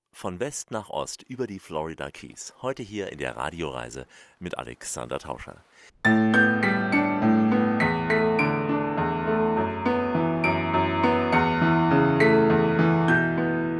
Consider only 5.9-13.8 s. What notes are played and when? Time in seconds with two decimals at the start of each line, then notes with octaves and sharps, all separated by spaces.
6.05 A2 A6
6.34 B3 G6
6.63 G3 B6
6.92 D4 C#7
7.22 A2
7.51 B3
7.80 E2 B6
8.10 A3 B6
8.39 D3 D7
8.69 D4
8.97 E2
9.27 A3
9.57 F#2
9.86 B3
10.15 E3
10.44 F#2 D7
10.74 F#2
11.03 B3
11.32 E2 C#7
11.61 E3
11.91 C#3
12.20 A3 B6
12.50 E2
12.79 E3
13.08 B2 G6
13.37 B3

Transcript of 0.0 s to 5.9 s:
Von West nach Ost über die Florida Keys. Heute hier in der Radioreise mit Alexander Tauscher.